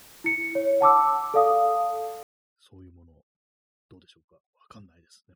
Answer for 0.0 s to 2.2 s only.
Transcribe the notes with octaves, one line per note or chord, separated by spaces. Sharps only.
E4 C#7
C#5
F#5 A5 D6 E6
A4 D5 F5 D#6